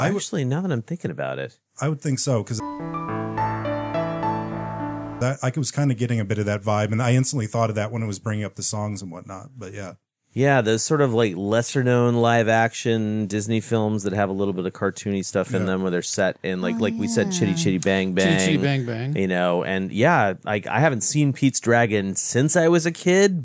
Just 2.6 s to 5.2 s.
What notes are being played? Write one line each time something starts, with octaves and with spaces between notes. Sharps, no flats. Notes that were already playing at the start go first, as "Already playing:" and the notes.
Already playing: D4 B5
E3
D6
A2
A1 A5
D4 D5
E3 E5
A2 A5
A1
D4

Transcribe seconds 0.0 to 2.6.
I- I would- actually, now that I'm thinking about it, I would think so because